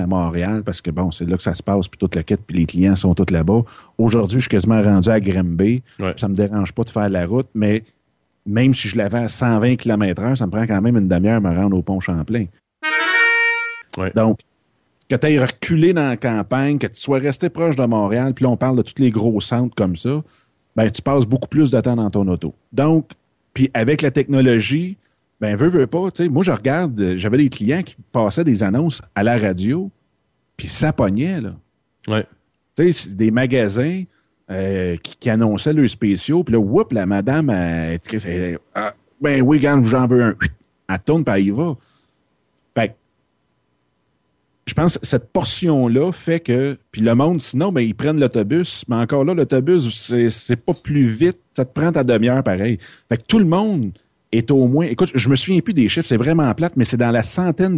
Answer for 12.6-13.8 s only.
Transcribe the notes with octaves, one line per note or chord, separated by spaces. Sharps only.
D#4
A#4
E4
F#4
A#4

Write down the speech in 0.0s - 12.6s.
à Montréal parce que bon, c'est là que ça se passe, puis toute la quête, puis les clients sont tous là-bas. Aujourd'hui, je suis quasiment rendu à Grimby. Ouais. Ça me dérange pas de faire la route, mais même si je l'avais à 120 km heure, ça me prend quand même une demi-heure à me rendre au pont Champlain.